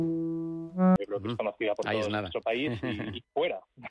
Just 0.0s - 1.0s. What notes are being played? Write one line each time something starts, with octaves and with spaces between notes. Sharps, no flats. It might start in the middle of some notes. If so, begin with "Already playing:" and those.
Already playing: E3
F#3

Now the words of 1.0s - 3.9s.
yo creo que es conocida por todo nuestro país y, fuera.